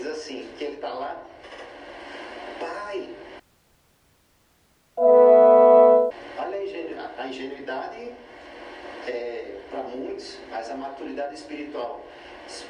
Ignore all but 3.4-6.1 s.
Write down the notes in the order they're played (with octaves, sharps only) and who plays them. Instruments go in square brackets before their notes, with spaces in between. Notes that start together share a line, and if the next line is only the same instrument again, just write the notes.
[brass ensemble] A3 B3 B4 E5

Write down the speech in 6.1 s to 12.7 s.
olha a, ingenu, a ingenuidade é, para muitos, mas a maturidade espiritual. Diz,